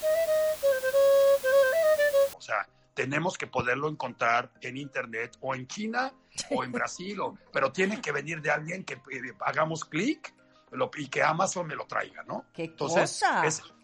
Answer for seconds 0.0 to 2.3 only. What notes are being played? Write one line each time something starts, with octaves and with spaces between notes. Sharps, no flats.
D#5
E5
D#5
C#5
C5
C5
C#5
C5
C#5
C5
E5
D#5
D5
C#5